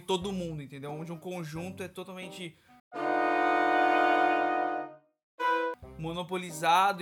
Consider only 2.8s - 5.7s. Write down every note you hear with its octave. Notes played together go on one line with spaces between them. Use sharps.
D3 B3 D#4 F4 D#5 F#5
E4 B4 C5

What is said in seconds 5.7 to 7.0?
monopolizado